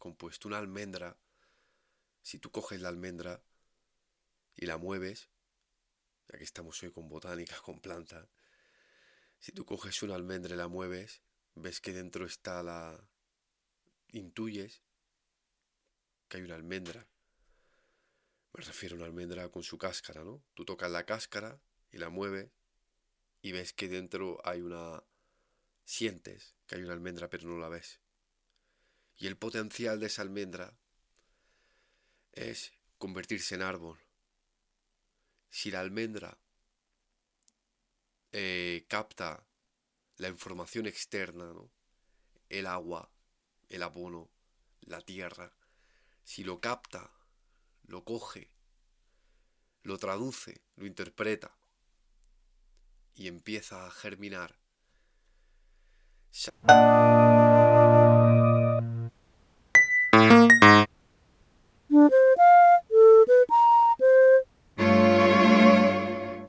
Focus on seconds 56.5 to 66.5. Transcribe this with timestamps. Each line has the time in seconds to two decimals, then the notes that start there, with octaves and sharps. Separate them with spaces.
56.69 A#2 D4 D5 D#5 F#5
59.75 B6
60.13 A2
60.30 A#3
60.50 A#6
60.62 G#2
61.91 D4
62.11 C5
62.38 F5
62.91 A4
63.28 B4
63.50 A#5
64.00 C5
64.78 G2 A3 F4 C#5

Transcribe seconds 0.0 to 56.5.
compuesto. Una almendra, si tú coges la almendra y la mueves, ya que estamos hoy con botánica, con planta, si tú coges una almendra y la mueves, ves que dentro está la... intuyes que hay una almendra. Me refiero a una almendra con su cáscara, ¿no? Tú tocas la cáscara y la mueves y ves que dentro hay una Sientes que hay una almendra pero no la ves. Y el potencial de esa almendra es convertirse en árbol. si la almendra eh, capta la información externa, ¿no? el agua, el abono, la tierra, si lo capta, lo coge, lo traduce, lo interpreta y empieza a germinar, se